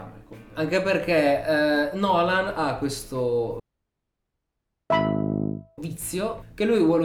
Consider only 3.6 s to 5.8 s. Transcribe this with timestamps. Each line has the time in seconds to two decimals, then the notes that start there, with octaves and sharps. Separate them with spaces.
4.90 G#1 E5 B5